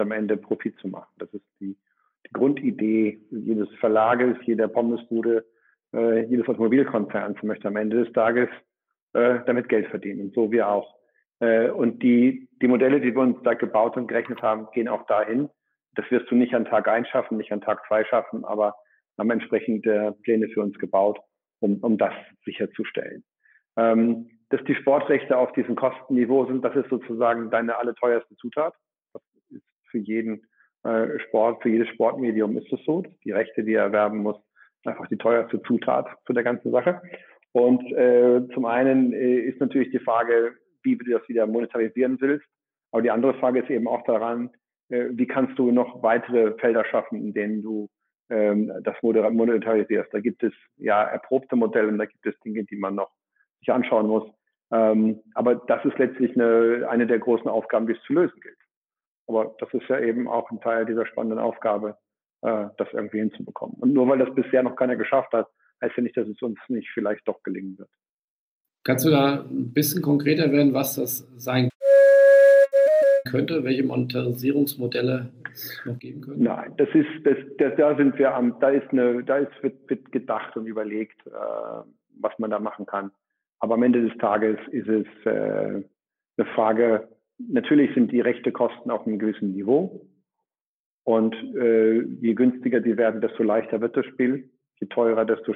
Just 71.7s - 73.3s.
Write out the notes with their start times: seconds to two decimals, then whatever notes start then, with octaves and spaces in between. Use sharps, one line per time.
71.82 C#5
72.73 C#5
72.87 D#5
73.03 C#5